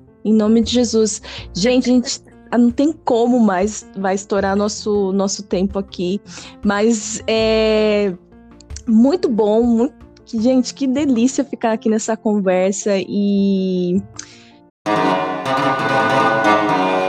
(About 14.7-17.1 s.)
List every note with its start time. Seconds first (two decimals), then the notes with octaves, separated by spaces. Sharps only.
14.86 G#2
14.96 F#2
15.45 C3
15.57 C#3
15.62 C3
15.79 A2
15.89 C3
15.99 A2
16.10 C3
16.20 A2
16.44 G#2
16.69 F#2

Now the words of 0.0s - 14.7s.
Em nome de Jesus. Gente, a gente não tem como mais, vai estourar nosso, nosso tempo aqui, mas é muito bom, muito, gente, que delícia ficar aqui nessa conversa e